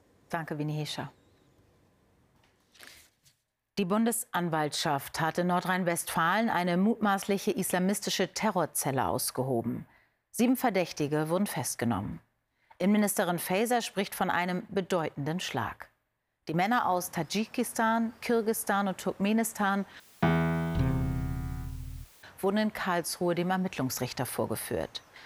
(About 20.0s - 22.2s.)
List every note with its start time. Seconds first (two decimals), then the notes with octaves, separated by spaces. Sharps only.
20.23 E2
20.75 D#1 C3